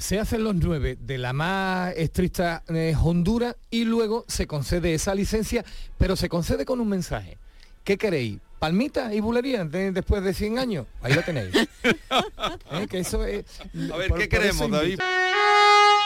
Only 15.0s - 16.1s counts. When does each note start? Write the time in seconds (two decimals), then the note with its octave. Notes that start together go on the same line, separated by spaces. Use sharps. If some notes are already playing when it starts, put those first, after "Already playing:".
Already playing: F#4
15.33 G#4